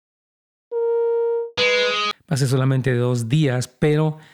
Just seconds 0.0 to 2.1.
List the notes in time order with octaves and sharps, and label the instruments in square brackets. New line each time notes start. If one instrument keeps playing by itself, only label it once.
[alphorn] A#4
[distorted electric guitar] G#3 [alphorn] B4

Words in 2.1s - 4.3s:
va a ser solamente dos días, pero